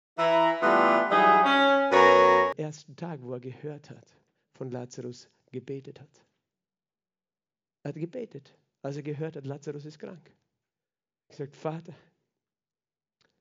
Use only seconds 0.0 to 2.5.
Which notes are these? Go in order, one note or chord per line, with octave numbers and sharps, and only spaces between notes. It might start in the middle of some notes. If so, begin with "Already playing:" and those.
E3 E4 A#5
E3 G3 A3 B3 D4 F4
E3 F#3 G3 D#4 G#4
C#4
F#2 B3 B4 C#5 A#5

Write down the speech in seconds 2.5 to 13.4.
ersten Tag, wo er gehört hat, von Lazarus gebetet hat. Er hat gebetet, als er gehört hat, Lazarus ist krank. Er sagt, Vater,